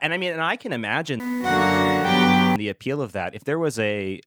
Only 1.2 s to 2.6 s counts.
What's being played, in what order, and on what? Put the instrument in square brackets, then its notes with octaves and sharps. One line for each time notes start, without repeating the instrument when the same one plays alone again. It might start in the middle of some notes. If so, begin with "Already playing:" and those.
Already playing: [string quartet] B3
F#2 D3 A#3 F#4 F#5
G2 F#3 B3 G4 G5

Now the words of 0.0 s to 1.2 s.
And I mean, and I can imagine